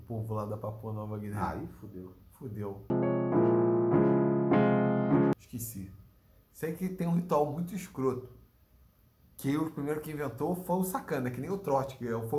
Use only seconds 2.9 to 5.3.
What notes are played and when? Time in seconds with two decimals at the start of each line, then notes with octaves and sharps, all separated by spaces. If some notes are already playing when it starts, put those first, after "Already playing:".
Already playing: C3 F3 G#3
3.03 C#5
3.32 A#2 F3 G#3 E4
3.91 C#3 F3 G#3 E4
4.51 C3 F3 G#3 F4
5.10 C#3 F3 G#3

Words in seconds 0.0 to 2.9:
povo lá da Papua Nova Guiné? Aí fudeu. Fudeu,